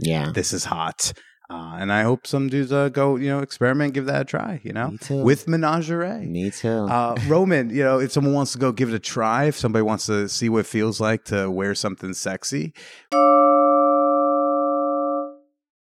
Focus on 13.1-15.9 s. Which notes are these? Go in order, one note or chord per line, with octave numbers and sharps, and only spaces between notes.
D4 C#5 F5 D6 E6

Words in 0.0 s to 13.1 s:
Yeah. this is hot." Uh, and I hope some dudes uh, go, you know, experiment, give that a try. You know, Me too. with menagerie. Me too. Uh, Roman, you know, if someone wants to go give it a try, if somebody wants to see what it feels like to wear something sexy,